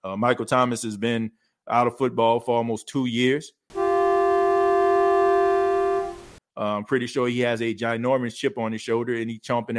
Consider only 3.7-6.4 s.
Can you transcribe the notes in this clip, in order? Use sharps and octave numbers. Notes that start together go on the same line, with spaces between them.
F4 G4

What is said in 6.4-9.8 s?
Uh, I'm pretty sure he has a ginormous chip on his shoulder, and he's chomping